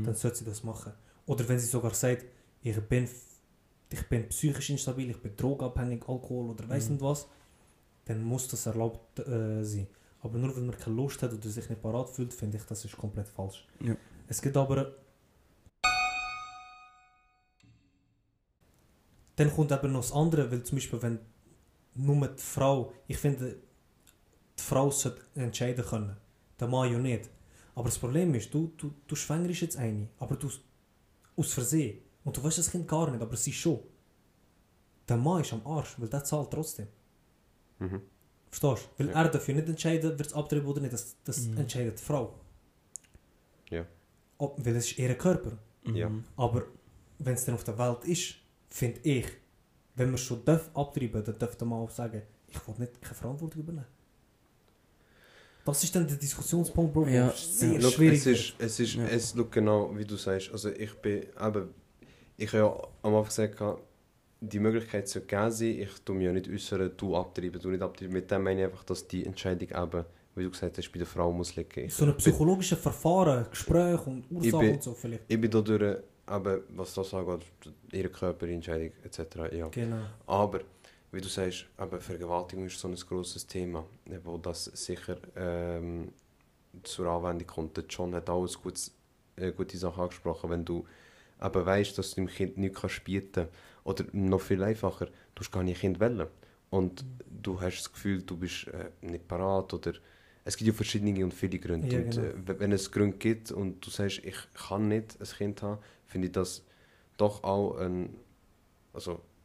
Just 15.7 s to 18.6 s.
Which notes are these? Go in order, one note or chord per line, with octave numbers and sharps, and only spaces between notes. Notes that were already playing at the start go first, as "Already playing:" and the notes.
F#5 D#6